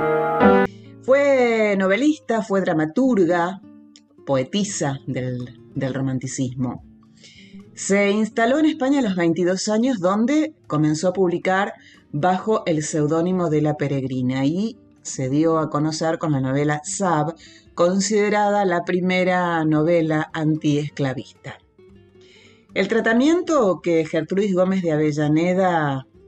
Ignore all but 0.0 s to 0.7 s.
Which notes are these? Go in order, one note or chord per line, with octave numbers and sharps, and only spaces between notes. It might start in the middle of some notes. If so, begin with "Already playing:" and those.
Already playing: D#3 A#3 E4 G#4
G3 B3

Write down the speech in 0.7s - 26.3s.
Fue novelista, fue dramaturga, poetisa del, romanticismo. Se instaló en España a los 22 años, donde comenzó a publicar bajo el seudónimo de La Peregrina y se dio a conocer con la novela Sab, considerada la primera novela antiesclavista. El tratamiento que Gertrudis Gómez de Avellaneda